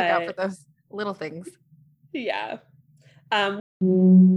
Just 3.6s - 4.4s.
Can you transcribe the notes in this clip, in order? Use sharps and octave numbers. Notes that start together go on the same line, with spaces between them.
F#3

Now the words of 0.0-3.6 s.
lookout for those little things. Yeah. Um,